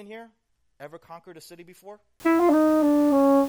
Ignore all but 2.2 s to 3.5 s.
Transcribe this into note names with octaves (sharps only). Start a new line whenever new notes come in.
E4
F4
D4
D#4
D4
C#4